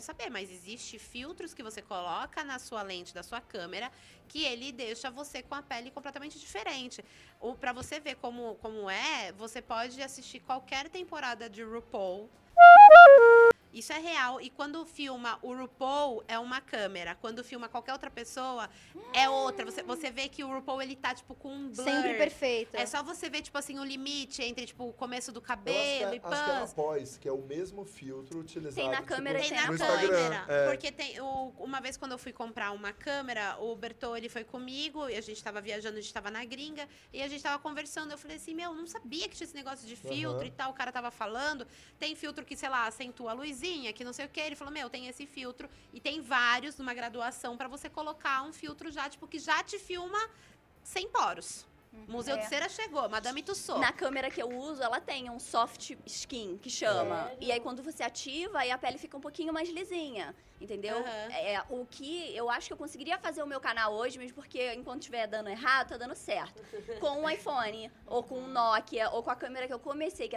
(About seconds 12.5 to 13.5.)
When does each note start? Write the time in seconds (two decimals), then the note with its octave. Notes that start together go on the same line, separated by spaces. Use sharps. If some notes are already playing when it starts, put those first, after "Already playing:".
12.58 F5
12.77 G#5
12.90 D#5
12.95 F5
13.06 C#5
13.18 A#4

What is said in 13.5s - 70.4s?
Isso é real. E quando filma o RuPaul, é uma câmera. Quando filma qualquer outra pessoa, é outra. Você, você vê que o RuPaul, ele tá, tipo, com um blur. Sempre perfeito. É só você ver, tipo assim, o limite entre, tipo, o começo do cabelo acho e é, acho que é na pans. pós, que é o mesmo filtro utilizado Tem na tipo, câmera Tem tem na câmera. É. Porque tem. O, uma vez quando eu fui comprar uma câmera, o Bertô, ele foi comigo, e a gente tava viajando, a gente tava na gringa, e a gente tava conversando. Eu falei assim, meu, não sabia que tinha esse negócio de filtro Aham. e tal. O cara tava falando. Tem filtro que, sei lá, acentua a lisinha, que não sei o quê. Ele falou, meu, tem esse filtro. E tem vários numa graduação pra você colocar um filtro já, tipo, que já te filma sem poros. Museu É. de Cera chegou, Madame Tussauds. Na câmera que eu uso, ela tem um soft skin, que chama. E aí, quando você ativa, aí a pele fica um pouquinho mais lisinha, entendeu? Aham. É, o que eu acho que eu conseguiria fazer o meu canal hoje, mesmo porque enquanto estiver dando errado, tá dando certo. Com um iPhone, ou com um Nokia, ou com a câmera que eu comecei, que